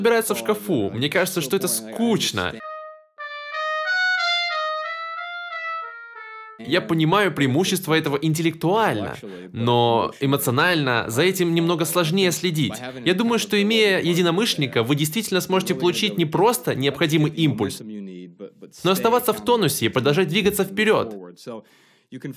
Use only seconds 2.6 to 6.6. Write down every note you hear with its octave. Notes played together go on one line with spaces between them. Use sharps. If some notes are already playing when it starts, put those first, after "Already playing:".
Already playing: D#5
D5
D#5
F#5
F5
D#5
E5
F5
E5
A#4
A4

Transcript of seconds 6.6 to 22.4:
Я понимаю преимущество этого интеллектуально, но эмоционально Конечно, за этим немного сложнее следить. Я думаю, что имея единомышленника, вы действительно сможете получить не просто необходимый импульс, но оставаться в тонусе и продолжать двигаться вперед.